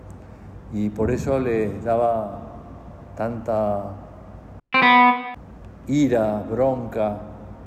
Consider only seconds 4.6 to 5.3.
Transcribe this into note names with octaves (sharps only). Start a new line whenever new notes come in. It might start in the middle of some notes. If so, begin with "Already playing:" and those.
C4
B3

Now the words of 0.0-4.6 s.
Y por eso le daba tanta